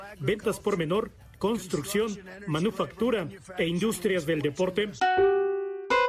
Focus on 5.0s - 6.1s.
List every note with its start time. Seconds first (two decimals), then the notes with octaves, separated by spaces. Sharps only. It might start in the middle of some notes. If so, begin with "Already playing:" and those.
5.01 F#4
5.17 G4
5.90 B4 C5